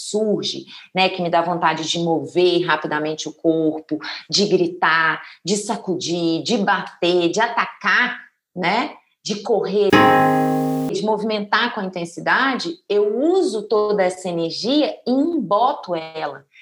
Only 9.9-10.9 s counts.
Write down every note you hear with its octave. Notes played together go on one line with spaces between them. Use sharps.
D#3 C4 G#4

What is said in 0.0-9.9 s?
surge, né, que me dá vontade de mover rapidamente o corpo, de gritar, de sacudir, de bater, de atacar, né? De correr,